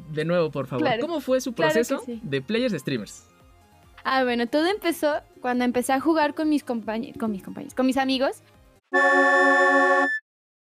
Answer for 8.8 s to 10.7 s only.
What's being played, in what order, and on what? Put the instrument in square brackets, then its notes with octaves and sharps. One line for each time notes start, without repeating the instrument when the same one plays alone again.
[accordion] C#4 F#4 [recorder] A6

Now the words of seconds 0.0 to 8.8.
De nuevo, por favor. ¿Cómo fue su proceso de players streamers? Ah, bueno, todo empezó cuando empecé a jugar con mis compañeros, con mis compañeros, con mis amigos.